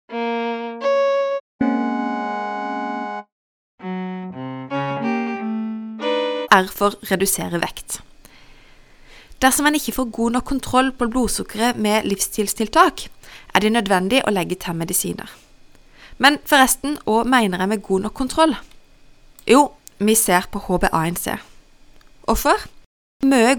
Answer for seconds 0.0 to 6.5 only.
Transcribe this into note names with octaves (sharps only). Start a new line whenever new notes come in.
A#3
C#5
G#3 A#3 C4 C#4 F#5
F#3
C3
C#3 C#4
A#3 G4
A3
D4 D#4 B4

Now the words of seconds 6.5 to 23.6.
R for redusere vekt. Dersom en ikke får god nok kontroll på blodsukkeret med livsstilstiltak, er det nødvendig å legge til medisiner. Men forresten, hva mener jeg med god nok kontroll? Jo, vi ser på HbA1c. Hvorfor? Mye